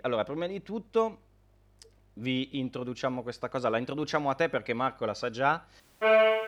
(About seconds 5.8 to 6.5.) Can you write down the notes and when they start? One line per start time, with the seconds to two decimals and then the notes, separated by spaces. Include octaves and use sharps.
6.02 A3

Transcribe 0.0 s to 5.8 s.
Allora, prima di tutto vi introduciamo questa cosa, la introduciamo a te perché Marco la sa già.